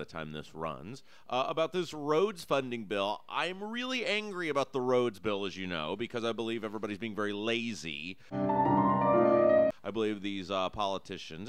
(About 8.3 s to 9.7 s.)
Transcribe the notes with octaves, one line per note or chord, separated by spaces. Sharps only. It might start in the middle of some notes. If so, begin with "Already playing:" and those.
Already playing: C3 G3 D4
A5
A5
C3 G3 D4 A#5
C6
A#5
D5
A#2 A3 D#4 F4
D5
D#5
D#5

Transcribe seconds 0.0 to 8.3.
the time this runs, uh, about this roads funding bill. I'm really angry about the roads bill, as you know, because I believe everybody's being very lazy.